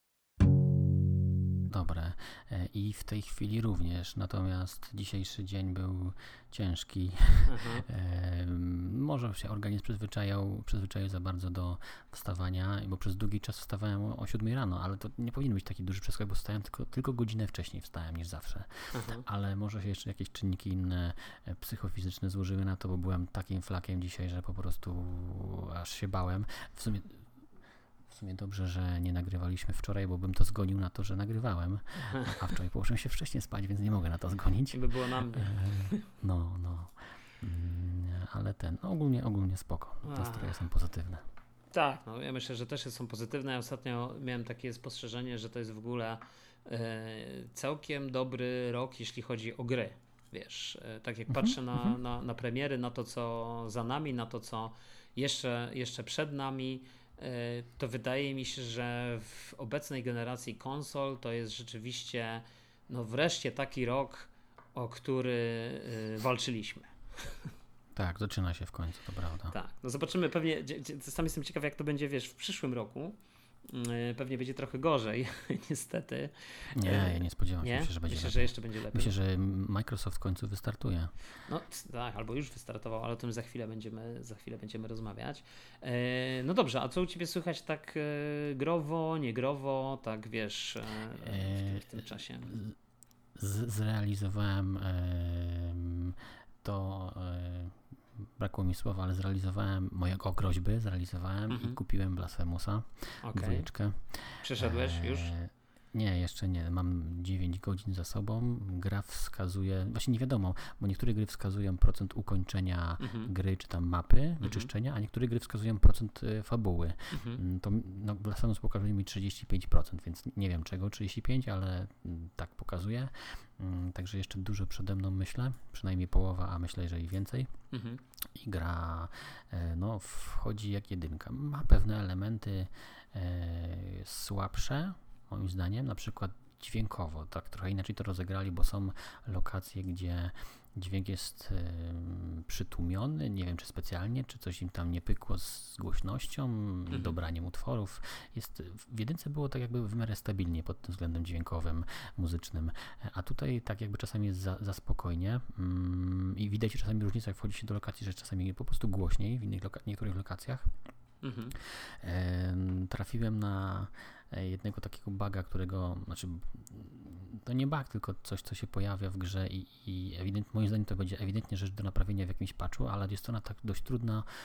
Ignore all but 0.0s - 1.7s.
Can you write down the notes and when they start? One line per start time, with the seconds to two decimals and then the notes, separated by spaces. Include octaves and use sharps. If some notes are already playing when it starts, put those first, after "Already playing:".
0.40 F#2 C#3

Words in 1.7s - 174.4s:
dobre e, i w tej chwili również, natomiast dzisiejszy dzień był ciężki. E, może się organizm przyzwyczajał, przyzwyczaił za bardzo do wstawania, bo przez długi czas wstawałem o 7 rano, ale to nie powinien być taki duży przeskok, bo wstałem tylko, tylko godzinę wcześniej wstałem niż zawsze. Ale może się jeszcze jakieś czynniki inne psychofizyczne złożyły na to, bo byłem takim flakiem dzisiaj, że po prostu aż się bałem. W sumie w sumie dobrze, że nie nagrywaliśmy wczoraj, bo bym to zgonił na to, że nagrywałem. A wczoraj położyłem się wcześniej spać, więc nie mogę na to zgonić. By było nam. E, no, no. Mm, ale ten, no ogólnie, ogólnie spoko. Nastroje są pozytywne. Tak, no ja myślę, że też są pozytywne. Ja ostatnio miałem takie spostrzeżenie, że to jest w ogóle e, całkiem dobry rok, jeśli chodzi o gry. Wiesz, e, tak jak mhm, patrzę na, mhm. na, na premiery, na to, co za nami, na to, co jeszcze, jeszcze przed nami, to wydaje mi się, że w obecnej generacji konsol to jest rzeczywiście no wreszcie taki rok, o który e, walczyliśmy. Tak, zaczyna się w końcu, to prawda. Tak, no zobaczymy pewnie, sam jestem ciekaw jak to będzie, wiesz, w przyszłym roku, pewnie będzie trochę gorzej, niestety. Nie, ja nie spodziewam nie? się, że będzie Myślę, lepiej. że jeszcze będzie lepiej. Myślę, że Microsoft w końcu wystartuje. No tak, albo już wystartował, ale o tym za chwilę będziemy, za chwilę będziemy rozmawiać. E, no dobrze, a co u Ciebie słychać tak e, growo, niegrowo, tak wiesz, e, w, tym, w tym czasie? Z, zrealizowałem to brakło mi słowa, ale zrealizowałem moje groźby, zrealizowałem mhm. i kupiłem Blasphemousa, okay. dwójeczkę. Przeszedłeś e, już? Nie, jeszcze nie. Mam 9 godzin za sobą. Gra wskazuje, właśnie nie wiadomo, bo niektóre gry wskazują procent ukończenia mhm. gry czy tam mapy, mhm. wyczyszczenia, a niektóre gry wskazują procent e, fabuły. Mhm. Mm, to no, Blasphemous pokazuje mi 35%, więc nie wiem czego 35, ale mm, tak pokazuje. Mm, także jeszcze dużo przede mną myślę, przynajmniej połowa, a myślę, że i więcej. Mhm. I gra e, no, wchodzi jak jedynka. Ma pewne elementy e, słabsze, moim zdaniem, na przykład dźwiękowo, tak trochę inaczej to rozegrali, bo są lokacje, gdzie dźwięk jest y, przytłumiony, nie wiem czy specjalnie, czy coś im tam nie pykło z głośnością, mhm. dobraniem utworów. Jest, w jedynce było tak jakby w miarę stabilnie pod tym względem dźwiękowym, muzycznym, a tutaj tak jakby czasami jest za, za spokojnie mm, i widać czasami różnicę, jak wchodzi się do lokacji, że czasami po prostu głośniej w innych loka niektórych lokacjach. Mhm. Trafiłem na e, jednego takiego baga, którego, znaczy to nie bug, tylko coś, co się pojawia w grze i, i ewident, moim zdaniem to będzie ewidentnie rzecz do naprawienia w jakimś patchu, ale jest ona tak dość trudna,